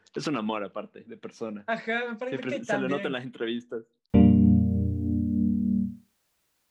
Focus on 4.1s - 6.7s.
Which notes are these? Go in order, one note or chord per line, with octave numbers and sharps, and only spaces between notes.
F2 A#2 G3 A#3 D4